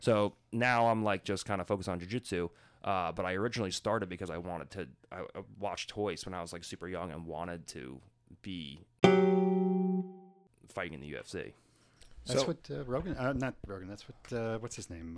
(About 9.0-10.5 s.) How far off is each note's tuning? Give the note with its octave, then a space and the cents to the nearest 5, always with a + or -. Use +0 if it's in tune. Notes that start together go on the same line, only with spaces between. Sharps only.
F#3 +0 G4 +0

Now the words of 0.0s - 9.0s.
So now I'm like just kind of focused on jujitsu. Uh, but I originally started because I wanted to. I, I watched Royce when I was like super young and wanted to be